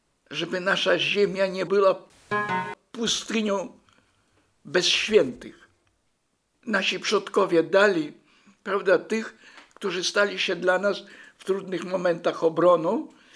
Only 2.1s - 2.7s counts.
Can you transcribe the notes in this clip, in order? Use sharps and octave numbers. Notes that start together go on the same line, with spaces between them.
G#3
F#3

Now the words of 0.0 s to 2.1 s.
żeby nasza ziemia nie była